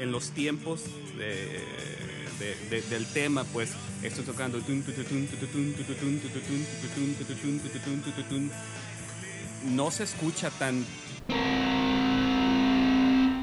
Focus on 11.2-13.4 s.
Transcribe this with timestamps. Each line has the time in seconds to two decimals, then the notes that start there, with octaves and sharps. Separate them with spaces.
11.30 C4 A#4